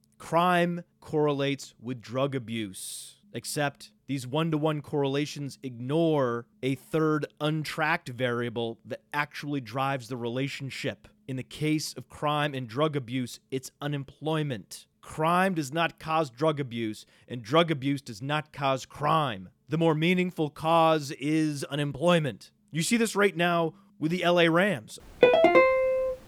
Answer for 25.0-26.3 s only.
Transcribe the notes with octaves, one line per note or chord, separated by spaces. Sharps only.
B4
E5
F4
C5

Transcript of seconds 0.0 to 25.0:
crime correlates with drug abuse. Except these one to one correlations ignore a third untracked variable that actually drives the relationship. In the case of crime and drug abuse, it's unemployment. Crime does not cause drug abuse, and drug abuse does not cause crime. The more meaningful cause is unemployment. You see this right now with the LA Rams.